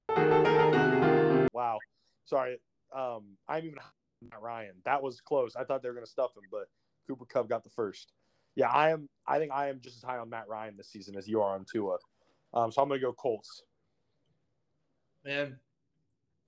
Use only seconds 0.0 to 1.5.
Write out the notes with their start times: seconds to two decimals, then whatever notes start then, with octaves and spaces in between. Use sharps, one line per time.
0.09 A4
0.16 D#3 F#4 G#4
0.30 G4 A4
0.44 D#3 G#4 A#4
0.54 A4
0.59 G#4 A#4
0.73 C3 F#4 G#4
0.92 G#4
1.02 D#3 F4 G4
1.30 C3